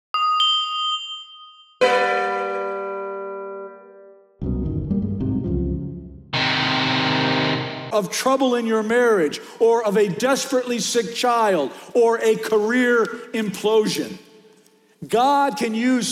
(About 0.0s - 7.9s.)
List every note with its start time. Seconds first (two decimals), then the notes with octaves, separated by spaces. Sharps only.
0.14 D#6
0.40 G7
1.81 G3 A#3 B4
4.42 C2 F#2 B2
4.63 G1 E2 D#3
4.89 F#2 G3 A#3
5.02 G2 G#3
5.20 A#1 G#2 C3 F#3
5.44 C#2 F#2 F3
6.34 C3 D#3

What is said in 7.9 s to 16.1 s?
of trouble in your marriage, or of a desperately sick child, or a career implosion. God can use